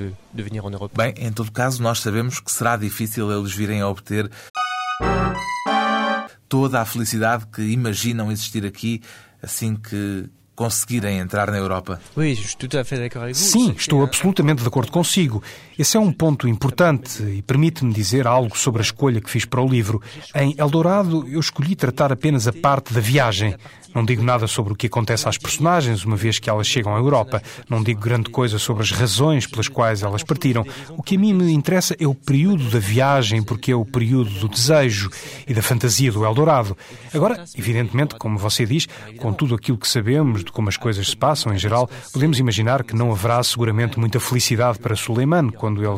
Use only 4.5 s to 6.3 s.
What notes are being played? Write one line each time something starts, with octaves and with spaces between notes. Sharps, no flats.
F#5 D#6
A#1 A#2 D#3 F#3 G4 E6
B5 C7
G#3 A3 C#4 D5 G5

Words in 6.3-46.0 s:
toda a felicidade que imaginam existir aqui assim que conseguirem entrar na Europa. Sim, estou absolutamente de acordo consigo. Esse é um ponto importante e permite-me dizer algo sobre a escolha que fiz para o livro. Em Eldorado, eu escolhi tratar apenas a parte da viagem. Não digo nada sobre o que acontece às personagens, uma vez que elas chegam à Europa. Não digo grande coisa sobre as razões pelas quais elas partiram. O que a mim me interessa é o período da viagem, porque é o período do desejo e da fantasia do Eldorado. Agora, evidentemente, como você diz, com tudo aquilo que sabemos de como as coisas se passam em geral, podemos imaginar que não haverá seguramente muita felicidade para Suleiman quando ele